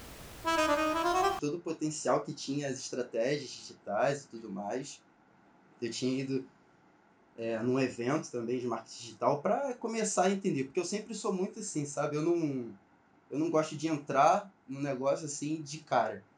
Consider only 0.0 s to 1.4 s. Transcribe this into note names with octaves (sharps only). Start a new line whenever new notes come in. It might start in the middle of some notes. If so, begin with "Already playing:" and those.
E4
D#4
D4
D#4
E4
F4
F#4
G4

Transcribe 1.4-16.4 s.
todo o potencial que tinha as estratégias digitais e tudo mais. Eu tinha ido é, num evento também de marketing digital para começar a entender, porque eu sempre sou muito assim, sabe? Eu não eu não gosto de entrar no negócio assim de cara.